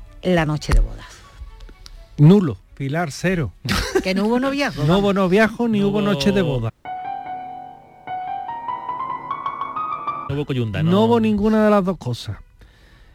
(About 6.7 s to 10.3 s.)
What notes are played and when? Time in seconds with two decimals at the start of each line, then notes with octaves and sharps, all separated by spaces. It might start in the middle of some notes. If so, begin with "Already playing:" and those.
6.85 F#5
7.05 G5
7.26 F#5
8.07 F#5
8.27 G5
8.48 A#5
8.68 B5
8.89 B5
8.99 C6
9.10 B5
9.31 C#6
9.46 C#6
9.61 C#6
9.76 D#6
9.92 D6
10.07 D6